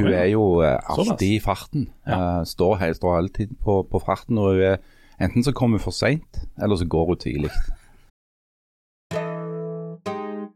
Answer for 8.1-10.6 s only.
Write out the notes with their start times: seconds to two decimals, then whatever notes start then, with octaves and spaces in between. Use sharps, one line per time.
9.11 E3 A4 D#5
10.06 G#3 D#4 G4